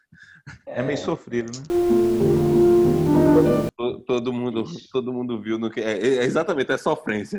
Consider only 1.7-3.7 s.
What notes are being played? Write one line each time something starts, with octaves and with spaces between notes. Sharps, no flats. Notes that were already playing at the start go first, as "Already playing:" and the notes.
Already playing: F4
A#2 A3
F2 D3 F3 A3 G4
F4
A#2 F3 A3 F4
F2 D#3 G3
D4
F2 D#3 G3 D#4
D4
A#4
A2 A3 D5